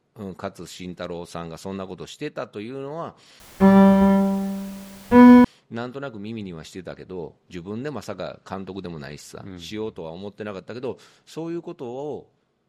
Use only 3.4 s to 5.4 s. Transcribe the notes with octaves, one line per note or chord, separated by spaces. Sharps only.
G3
B3